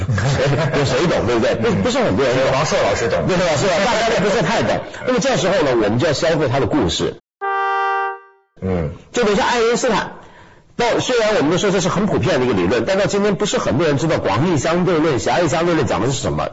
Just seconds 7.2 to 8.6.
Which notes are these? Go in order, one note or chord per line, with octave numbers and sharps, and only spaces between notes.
G4 A#4